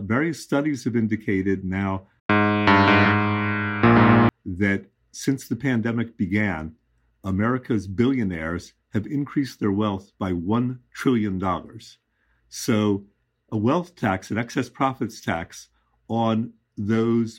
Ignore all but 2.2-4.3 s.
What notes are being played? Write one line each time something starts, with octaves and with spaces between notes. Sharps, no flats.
G#2
G2
G#2
G#2
A#1 A#2
G#2
A#2